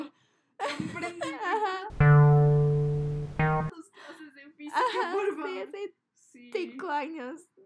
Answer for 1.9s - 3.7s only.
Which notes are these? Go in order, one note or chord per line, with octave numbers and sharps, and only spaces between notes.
D3
D#3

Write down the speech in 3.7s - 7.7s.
tus clases de física, Ajá, por favor. Sí. Cinco años